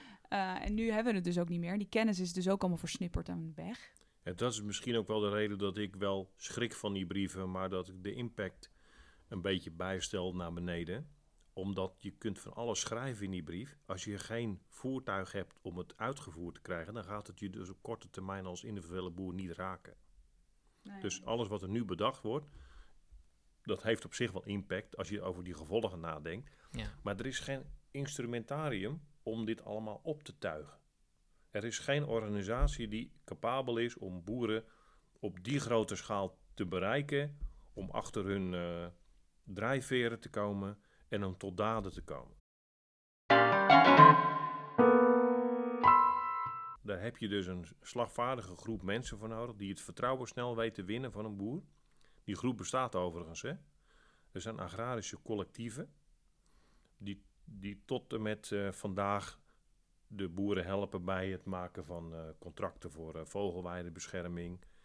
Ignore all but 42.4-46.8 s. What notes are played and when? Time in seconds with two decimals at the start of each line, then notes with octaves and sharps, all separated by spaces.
43.30 A#2 C#4 G4 D5 F5
43.52 G3
43.70 E2 C#4 F5 F#5
43.84 G#2 F#3 B3 C#4 A#5
43.97 D3 D#3 F3 A3 C4
44.78 A#3 B3 A4
45.84 B5 C6 E6